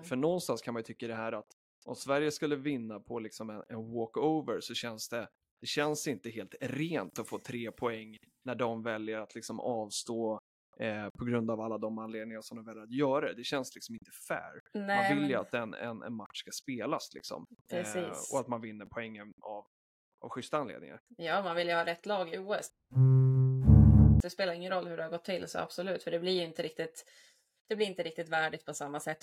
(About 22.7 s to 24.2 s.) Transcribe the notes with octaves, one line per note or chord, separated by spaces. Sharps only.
C3
D2 G#2